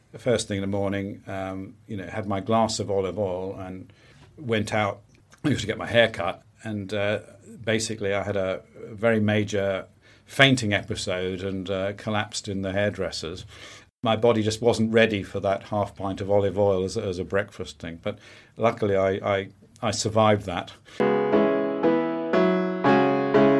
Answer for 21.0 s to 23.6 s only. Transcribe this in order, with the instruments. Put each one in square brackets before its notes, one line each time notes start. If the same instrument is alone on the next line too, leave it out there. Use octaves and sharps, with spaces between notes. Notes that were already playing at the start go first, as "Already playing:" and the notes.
Already playing: [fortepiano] C#3 G#3 B3 F#4
E3 G#3 C#4 E4
E3 B3 E4
F#3 E4
C#3 G#3 C#4 F#4
C#3 G#3 C#4 E4